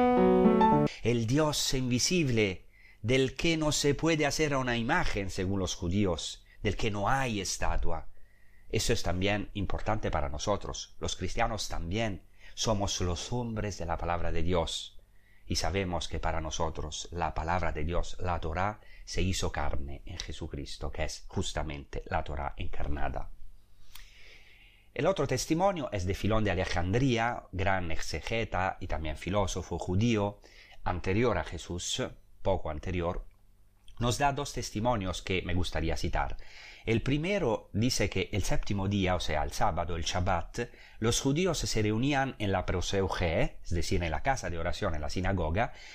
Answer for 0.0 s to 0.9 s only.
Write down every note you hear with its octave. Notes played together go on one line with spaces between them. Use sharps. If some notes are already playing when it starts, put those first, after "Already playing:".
Already playing: B3
F#3
A3
A5
D3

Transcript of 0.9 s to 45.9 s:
el Dios invisible, del que no se puede hacer una imagen según los judíos, del que no hay estatua. Eso es también importante para nosotros. Los cristianos también somos los hombres de la palabra de Dios. Y sabemos que para nosotros la palabra de Dios, la Torá, se hizo carne en Jesucristo, que es justamente la Torá encarnada. El otro testimonio es de Filón de Alejandría, gran exegeta y también filósofo judío, anterior a Jesús, poco anterior, nos da dos testimonios que me gustaría citar. El primero dice que el séptimo día, o sea, el sábado, el Shabbat, los judíos se reunían en la proseuge, es decir, en la casa de oración, en la sinagoga,